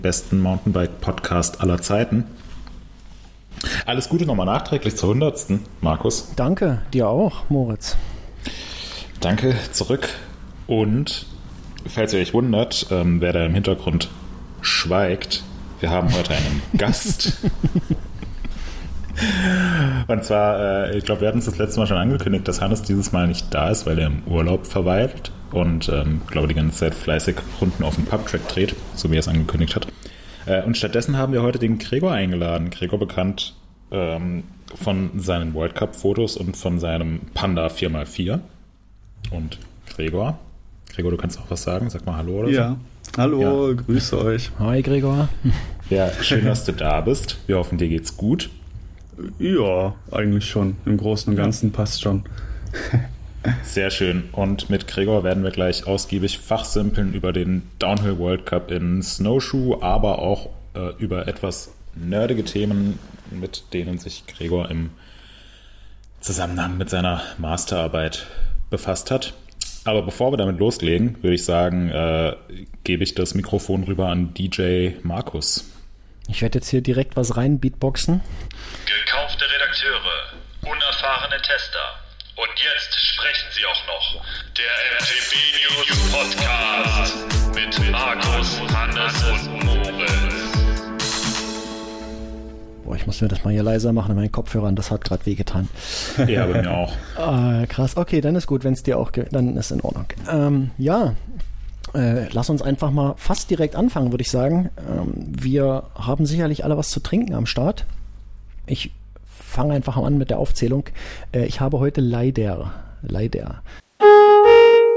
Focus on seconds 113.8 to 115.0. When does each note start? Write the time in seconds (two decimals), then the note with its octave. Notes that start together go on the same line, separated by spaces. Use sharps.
114.01 G#4
114.44 A#4